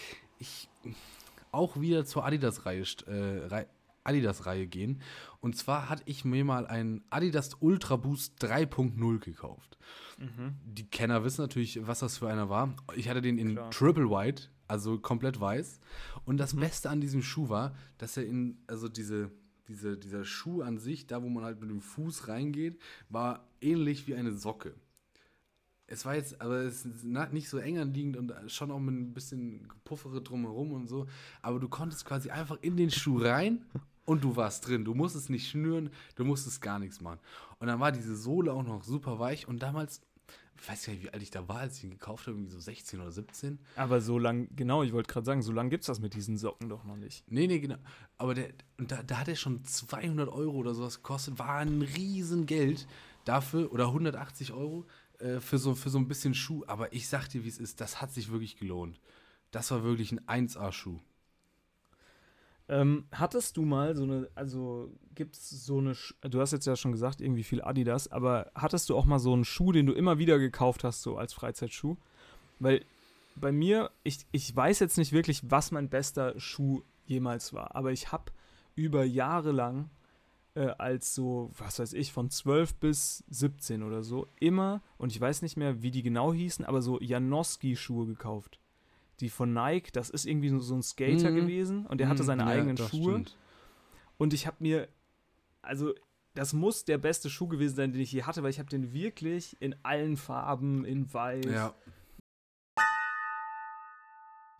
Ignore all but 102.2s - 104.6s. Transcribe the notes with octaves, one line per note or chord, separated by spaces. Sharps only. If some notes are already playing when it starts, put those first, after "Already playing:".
A5 D#6 F#6 A6 A#6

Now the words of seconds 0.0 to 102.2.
ich, auch wieder zur Adidas-Reihe äh, Adidas-Reihe gehen. Und zwar hatte ich mir mal einen Adidas Ultra Boost 3.0 gekauft. Die Kenner wissen natürlich, was das für einer war. Ich hatte den in Klar. Triple White, also komplett weiß. Und das Beste an diesem Schuh war, dass er in, also diese, diese, dieser Schuh an sich, da wo man halt mit dem Fuß reingeht, war ähnlich wie eine Socke. Es war jetzt, aber es ist nicht so eng anliegend und schon auch mit ein bisschen Puffere drumherum und so. Aber du konntest quasi einfach in den Schuh rein Und du warst drin. Du musstest nicht schnüren, du musstest gar nichts machen. Und dann war diese Sohle auch noch super weich. Und damals, ich weiß gar nicht, wie alt ich da war, als ich ihn gekauft habe, irgendwie so 16 oder 17. Aber so lang, genau, ich wollte gerade sagen, so lange gibt es das mit diesen Socken doch noch nicht. Nee, nee, genau. Aber der, und da, da hat er schon 200 Euro oder sowas gekostet. War ein Riesengeld dafür, oder 180 Euro äh, für, so, für so ein bisschen Schuh. Aber ich sag dir, wie es ist, das hat sich wirklich gelohnt. Das war wirklich ein 1A-Schuh. Ähm, hattest du mal so eine, also gibt es so eine, Sch du hast jetzt ja schon gesagt, irgendwie viel Adidas, aber hattest du auch mal so einen Schuh, den du immer wieder gekauft hast, so als Freizeitschuh? Weil bei mir, ich, ich weiß jetzt nicht wirklich, was mein bester Schuh jemals war, aber ich habe über Jahre lang äh, als so, was weiß ich, von 12 bis 17 oder so, immer, und ich weiß nicht mehr, wie die genau hießen, aber so Janowski-Schuhe gekauft. Die von Nike, das ist irgendwie so, so ein Skater Mhm. gewesen und der hatte Mhm, seine ja, eigenen Schuhe. stimmt. Und ich habe mir, also das muss der beste Schuh gewesen sein, den ich je hatte, weil ich habe den wirklich in allen Farben, in weiß, Ja,